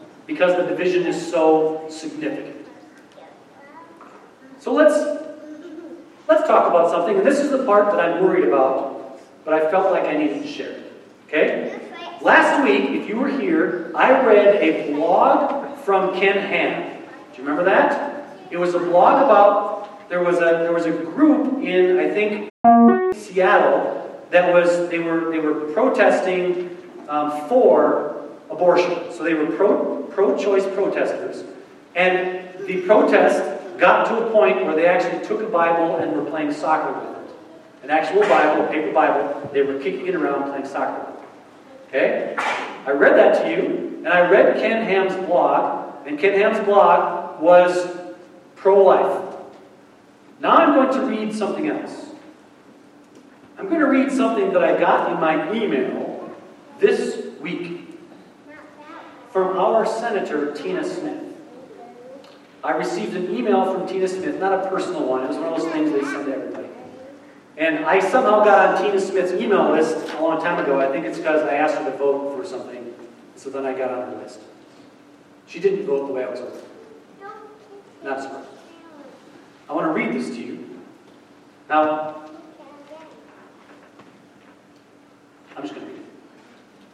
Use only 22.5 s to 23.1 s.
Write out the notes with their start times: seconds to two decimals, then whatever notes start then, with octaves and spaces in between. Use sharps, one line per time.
22.64 A#3
22.88 F#4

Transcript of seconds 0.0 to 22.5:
because the division is so significant. So let's let's talk about something, and this is the part that I'm worried about, but I felt like I needed to share it. Okay? Last week, if you were here, I read a blog from Ken Ham. Do you remember that? It was a blog about there was a there was a group in I think